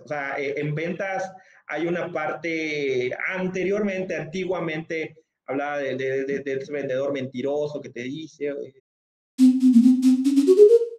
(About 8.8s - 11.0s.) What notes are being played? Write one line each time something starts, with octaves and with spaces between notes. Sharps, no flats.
C4
C4
A#3
C4
C4
C#4
C#4
F#4
G#4
A#4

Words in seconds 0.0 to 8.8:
O sea, eh, en ventas hay una parte anteriormente, antiguamente, hablaba de, de, ese vendedor mentiroso que te dice,